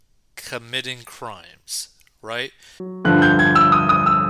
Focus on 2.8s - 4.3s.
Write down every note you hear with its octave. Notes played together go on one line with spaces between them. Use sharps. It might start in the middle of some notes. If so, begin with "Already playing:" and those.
Already playing: F#3
G2 D3 F3 F#6
G6
G#6
E6
D#6
D#6
E6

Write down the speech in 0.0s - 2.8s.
committing crimes, right?